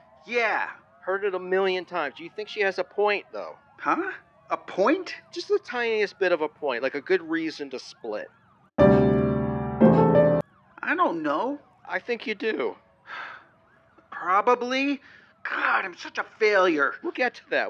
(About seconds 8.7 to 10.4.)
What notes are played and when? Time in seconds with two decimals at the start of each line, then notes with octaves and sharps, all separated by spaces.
8.78 D2 C3 G3 D5
9.81 E1 E2 C3 E3 A3 C5
9.98 A4
10.15 D5